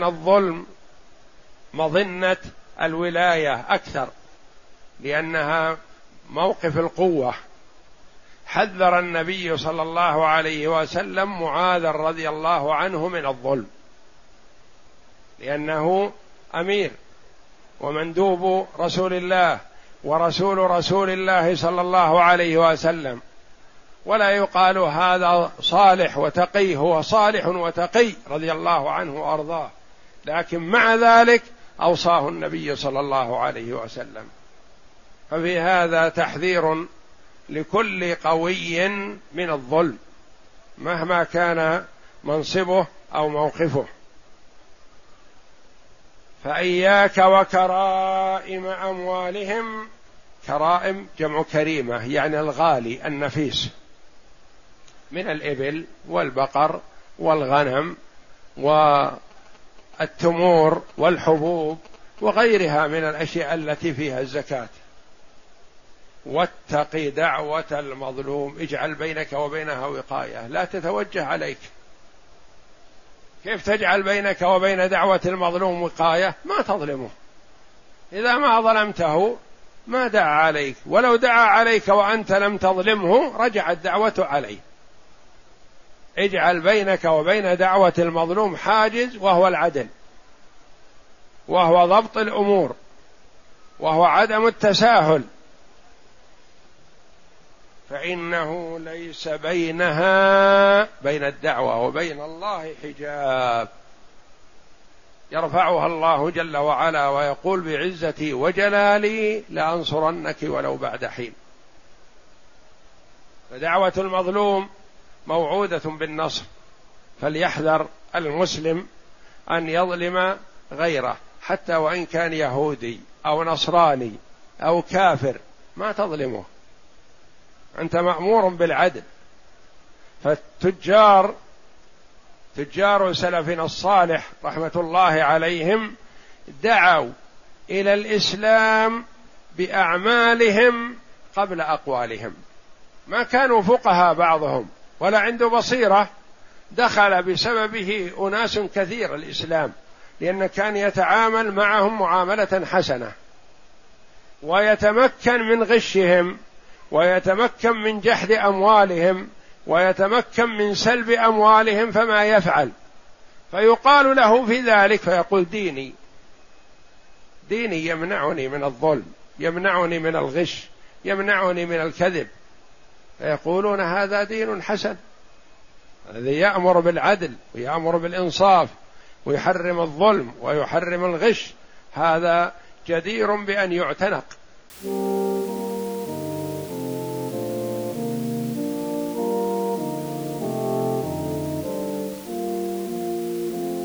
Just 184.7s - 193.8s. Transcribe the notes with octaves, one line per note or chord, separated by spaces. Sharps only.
G3 C4 G4 A#4
G3 A#3 F4 A#4
G2 D3 G3 A#3 D#4
C3 F3 C4 D#4 A4
A#2 A3 D4 F4 C5
C3 D#3 A#3
F3 A#3 D4
G3 A#3 F4 A#4
D3 F3 A#3 D#4
C3 F3 A3 D#4 G4
F2 D3 A3 D#4
G3 D4 A4 C5
G3 A#3 F4
F3 A#3 F4
F3 A3 C4 F4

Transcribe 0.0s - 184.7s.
الظلم مظنة الولاية أكثر لأنها موقف القوة. حذر النبي صلى الله عليه وسلم معاذ رضي الله عنه من الظلم. لأنه أمير ومندوب رسول الله ورسول رسول الله صلى الله عليه وسلم. ولا يقال هذا صالح وتقي هو صالح وتقي رضي الله عنه وأرضاه. لكن مع ذلك أوصاه النبي صلى الله عليه وسلم. ففي هذا تحذير لكل قوي من الظلم مهما كان منصبه أو موقفه. فإياك وكرائم أموالهم. كرائم جمع كريمة يعني الغالي النفيس. من الإبل والبقر والغنم والتمور والحبوب وغيرها من الأشياء التي فيها الزكاة. واتق دعوة المظلوم. اجعل بينك وبينها وقاية. لا تتوجه عليك. كيف تجعل بينك وبين دعوة المظلوم وقاية؟ ما تظلمه. إذا ما ظلمته ما دعا عليك. ولو دعا عليك وأنت لم تظلمه رجعت دعوته عليه. اجعل بينك وبين دعوة المظلوم حاجز وهو العدل. وهو ضبط الأمور. وهو عدم التساهل. فإنه ليس بينها بين الدعوة وبين الله حجاب. يرفعها الله جل وعلا ويقول بعزتي وجلالي لأنصرنك ولو بعد حين. فدعوة المظلوم موعودة بالنصر فليحذر المسلم أن يظلم غيره حتى وإن كان يهودي أو نصراني أو كافر ما تظلمه. أنت مأمور بالعدل. فالتجار تجار سلفنا الصالح رحمة الله عليهم دعوا إلى الإسلام بأعمالهم قبل أقوالهم. ما كانوا فقهاء بعضهم ولا عنده بصيرة. دخل بسببه أناس كثير الإسلام لأن كان يتعامل معهم معاملة حسنة ويتمكن من غشهم. ويتمكن من جحد أموالهم ويتمكن من سلب أموالهم فما يفعل. فيقال له في ذلك فيقول ديني ديني يمنعني من الظلم يمنعني من الغش يمنعني من الكذب. فيقولون هذا دين حسن. الذي يأمر بالعدل ويأمر بالإنصاف ويحرم الظلم ويحرم الغش هذا جدير بأن يعتنق.